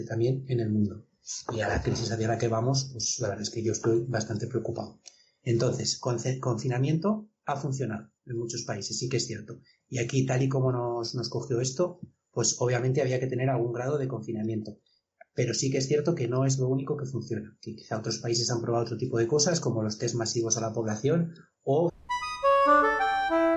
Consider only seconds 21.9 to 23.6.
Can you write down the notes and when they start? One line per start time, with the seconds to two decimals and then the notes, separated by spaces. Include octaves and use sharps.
22.10 B5
22.22 D#6
22.44 C#5
22.67 D4
22.83 A4
23.00 G5
23.30 E4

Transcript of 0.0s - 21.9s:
también en el mundo. Y a la crisis hacia la que vamos, pues la verdad es que yo estoy bastante preocupado. Entonces, confinamiento ha funcionado en muchos países, sí que es cierto. Y aquí, tal y como nos, nos cogió esto, pues obviamente había que tener algún grado de confinamiento. Pero sí que es cierto que no es lo único que funciona, que quizá otros países han probado otro tipo de cosas, como los test masivos a la población, o